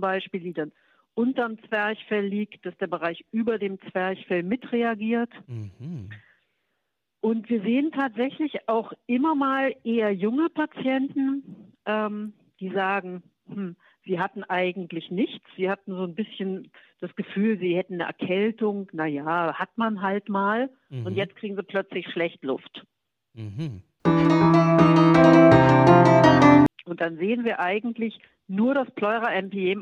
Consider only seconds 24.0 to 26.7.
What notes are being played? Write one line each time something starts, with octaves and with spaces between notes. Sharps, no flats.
E3 D4
D4
D#4
E3
E4
E3 D#4
D#4
C4 E4
D#4
E4
C3 D#4
D4
F3 F4
E4
F2 D#4
D4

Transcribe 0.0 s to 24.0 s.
Beispiel, die dann unterm Zwerchfell liegt, dass der Bereich über dem Zwerchfell mitreagiert. Mhm. Und wir sehen tatsächlich auch immer mal eher junge Patienten, ähm, die sagen, hm, sie hatten eigentlich nichts. Sie hatten so ein bisschen das Gefühl, sie hätten eine Erkältung. Naja, hat man halt mal. Mhm. Und jetzt kriegen sie plötzlich schlecht Luft. Mhm.